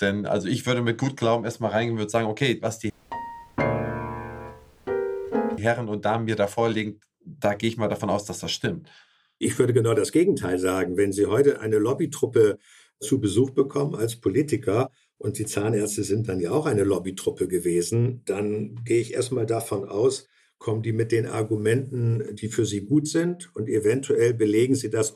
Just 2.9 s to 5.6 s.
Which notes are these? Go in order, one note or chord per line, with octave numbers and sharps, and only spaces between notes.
A#5
D2 A#2 C#5 D#5 C7
G4 A#4 B4
A3 A#3 C4 G#4 B4 G#5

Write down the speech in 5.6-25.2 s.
Herren und Damen mir da vorlegen, da gehe ich mal davon aus, dass das stimmt. Ich würde genau das Gegenteil sagen. Wenn Sie heute eine Lobbytruppe zu Besuch bekommen als Politiker und die Zahnärzte sind dann ja auch eine Lobbytruppe gewesen, dann gehe ich erstmal davon aus, kommen die mit den Argumenten, die für sie gut sind und eventuell belegen sie das